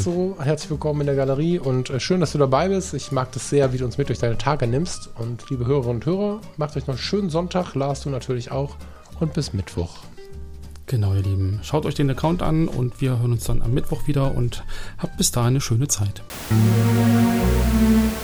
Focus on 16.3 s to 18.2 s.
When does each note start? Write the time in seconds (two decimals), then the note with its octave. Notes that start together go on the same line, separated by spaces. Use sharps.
16.51 A2 F#3 A#3
17.43 B1 A3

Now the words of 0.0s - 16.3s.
Hm. so. Herzlich willkommen in der Galerie und äh, schön, dass du dabei bist. Ich mag das sehr, wie du uns mit durch deine Tage nimmst. Und liebe Hörerinnen und Hörer, macht euch noch einen schönen Sonntag. Lars, du natürlich auch. Und bis Mittwoch. Genau, ihr Lieben. Schaut euch den Account an und wir hören uns dann am Mittwoch wieder und habt bis dahin eine schöne Zeit.